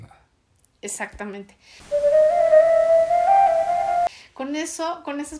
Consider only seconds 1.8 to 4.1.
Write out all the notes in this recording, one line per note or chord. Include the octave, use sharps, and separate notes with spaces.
D5
D5
D#5
F5
E5
D#5
E5
F5
G5
E5
F5
F5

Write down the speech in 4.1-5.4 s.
Con eso, con esas